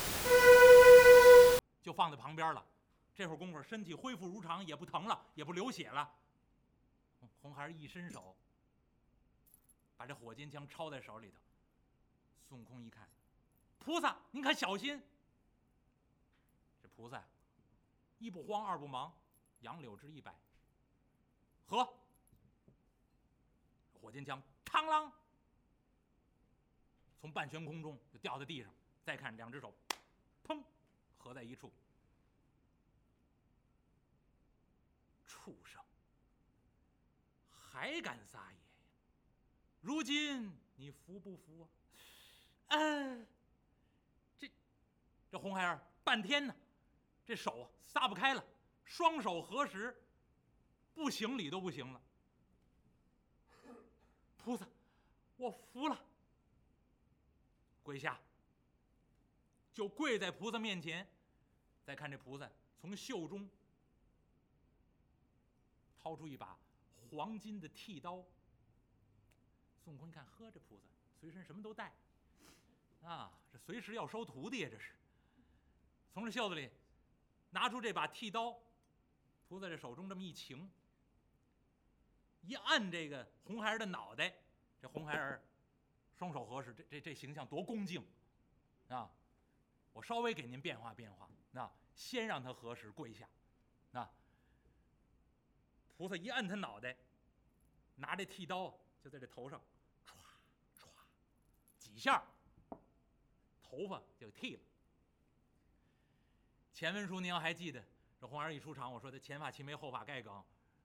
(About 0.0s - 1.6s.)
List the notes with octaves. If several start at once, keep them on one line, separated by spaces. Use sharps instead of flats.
B4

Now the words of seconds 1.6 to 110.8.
就放在旁边了。这会儿功夫，身体恢复如常，也不疼了，也不流血了。红孩儿一伸手，把这火尖枪抄在手里头。孙悟空一看，菩萨，您可小心！这菩萨一不慌，二不忙，杨柳枝一摆，合。火箭枪嘡啷，从半悬空中就掉在地上。再看两只手，砰，合在一处。畜生，还敢撒野呀！如今你服不服啊？嗯，这这红孩儿半天呢，这手撒不开了，双手合十，不行礼都不行了。菩萨，我服了。跪下，就跪在菩萨面前。再看这菩萨从袖中掏出一把黄金的剃刀。孙悟空一看，呵，这菩萨随身什么都带。啊，这随时要收徒弟呀！这是，从这袖子里拿出这把剃刀，菩萨这手中这么一擎，一按这个红孩儿的脑袋，这红孩儿双手合十，这这这形象多恭敬啊！我稍微给您变化变化，那先让他合十跪下，那菩萨一按他脑袋，拿这剃刀就在这头上歘歘几下。头发就剃了。前文书您要还记得，这红孩儿一出场，我说他前发齐眉，后发盖梗，